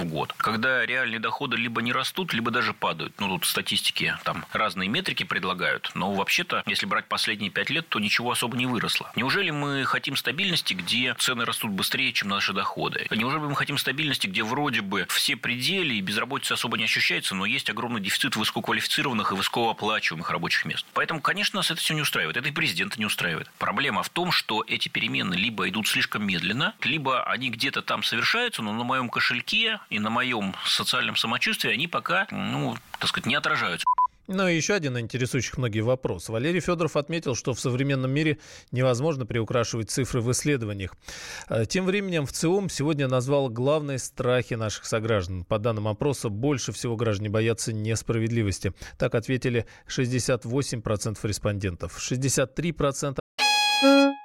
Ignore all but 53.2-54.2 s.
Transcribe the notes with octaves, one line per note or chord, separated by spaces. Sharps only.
G#5
C#4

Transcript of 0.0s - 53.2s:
год? Когда реальные доходы либо не растут, либо даже падают. Ну, тут статистики там разные метрики предлагают. Но вообще-то, если брать последние пять лет, то ничего особо не выросло. Неужели мы хотим хотим стабильности, где цены растут быстрее, чем наши доходы? Неужели мы хотим стабильности, где вроде бы все пределы и безработица особо не ощущается, но есть огромный дефицит высококвалифицированных и высокооплачиваемых рабочих мест? Поэтому, конечно, нас это все не устраивает. Это и президента не устраивает. Проблема в том, что эти перемены либо идут слишком медленно, либо они где-то там совершаются, но на моем кошельке и на моем социальном самочувствии они пока, ну, так сказать, не отражаются. Ну и еще один интересующих многие вопрос. Валерий Федоров отметил, что в современном мире невозможно приукрашивать цифры в исследованиях. Э, тем временем ВЦИОМ сегодня назвал главные страхи наших сограждан. По данным опроса, больше всего граждане боятся несправедливости. Так ответили 68% респондентов. 63%